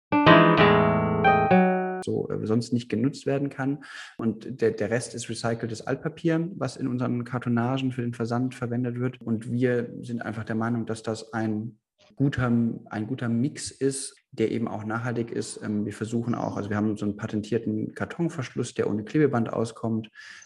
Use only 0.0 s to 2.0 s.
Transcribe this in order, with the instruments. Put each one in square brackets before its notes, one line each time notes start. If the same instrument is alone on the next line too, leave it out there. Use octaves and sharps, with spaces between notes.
[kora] D4
[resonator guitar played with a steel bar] E3 F3 G#3 [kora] D#4 E4
[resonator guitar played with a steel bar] E2 A2 G#3
[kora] D#5 G5
F#3